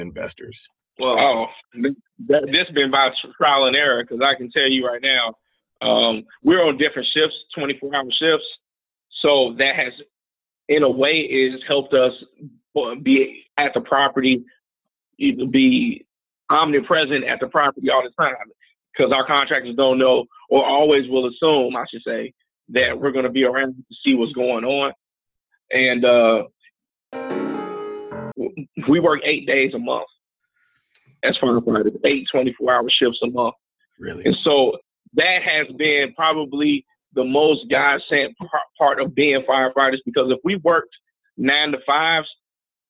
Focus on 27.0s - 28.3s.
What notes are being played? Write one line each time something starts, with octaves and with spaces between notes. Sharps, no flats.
C4 A#4
D#3 F#3 A3 C#4
G#4
F1